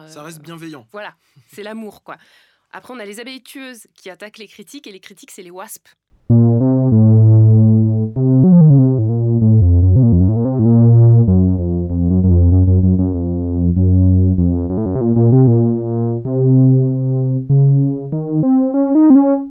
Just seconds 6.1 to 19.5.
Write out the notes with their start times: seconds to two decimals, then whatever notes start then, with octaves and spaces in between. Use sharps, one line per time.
6.30 A#2
6.60 C3
6.92 A2
8.16 C3
8.44 F#3
8.52 F3
8.61 D#3
8.70 C#3
8.78 C3
8.98 A2
9.09 A#2
9.41 A2
9.62 F2
9.82 F#2
9.96 C3
10.03 A#2
10.12 F2
10.20 F#2
10.28 A2
10.36 A#2
10.45 C3
10.59 A2
10.65 A#2
11.28 F#2
11.58 F2
11.90 F2
12.10 F#2
12.24 F#2
12.31 F2
12.52 F#2
12.67 F#2
12.83 F#2
12.99 F#2
13.14 F2
13.76 F#2
14.38 F2
14.70 F#2
14.77 A2
14.86 F#2
14.95 C3
15.01 A#2
15.16 A#2
15.32 C3
15.47 A#2
16.25 C3
17.50 C#3
18.12 D#3
18.43 C4
18.74 C#4
18.95 D#4
19.10 C4
19.15 C#4